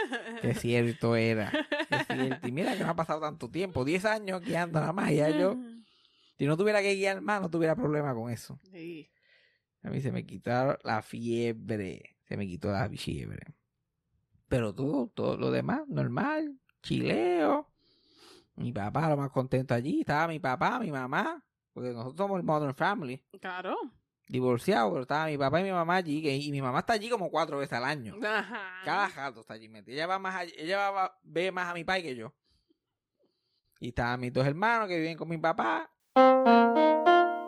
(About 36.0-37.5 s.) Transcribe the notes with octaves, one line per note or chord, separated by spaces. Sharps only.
C4
A#3
D#4
F4